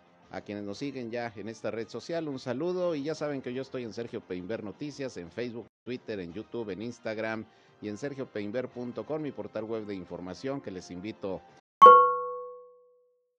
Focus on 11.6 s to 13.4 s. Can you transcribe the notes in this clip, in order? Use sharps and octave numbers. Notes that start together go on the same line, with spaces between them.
B4 C#6